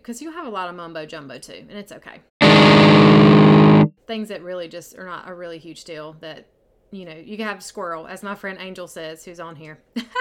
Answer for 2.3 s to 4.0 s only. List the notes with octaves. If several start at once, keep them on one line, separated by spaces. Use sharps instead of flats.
D#3 G#3 D4